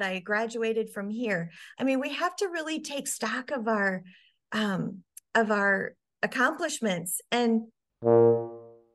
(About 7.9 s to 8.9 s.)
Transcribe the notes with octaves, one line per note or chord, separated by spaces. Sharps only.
A#2